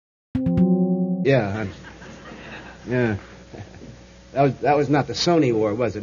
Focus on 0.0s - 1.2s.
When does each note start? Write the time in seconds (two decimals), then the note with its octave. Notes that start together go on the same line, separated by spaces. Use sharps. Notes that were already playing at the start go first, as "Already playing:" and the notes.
0.35 C4
0.46 F3
0.57 F#3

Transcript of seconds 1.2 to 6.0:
Yeah, yeah. That was that was not the Sony War, was it?